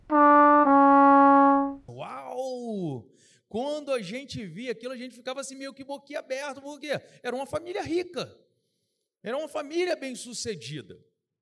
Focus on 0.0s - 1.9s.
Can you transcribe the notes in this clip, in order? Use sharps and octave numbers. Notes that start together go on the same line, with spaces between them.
D4
C#4